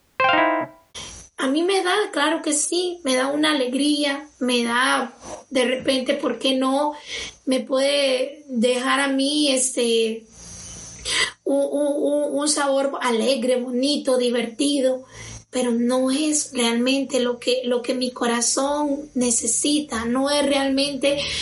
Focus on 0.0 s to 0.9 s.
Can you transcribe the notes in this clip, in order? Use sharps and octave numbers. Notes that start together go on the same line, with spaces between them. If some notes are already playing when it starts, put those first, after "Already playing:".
D#4 E4 C5 F5 G5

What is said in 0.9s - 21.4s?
A mí me da, claro que sí, me da una alegría, me da de repente, ¿por qué no? Me puede dejar a mí este un, un, un sabor alegre, bonito, divertido pero no es realmente lo que, lo que mi corazón necesita, no es realmente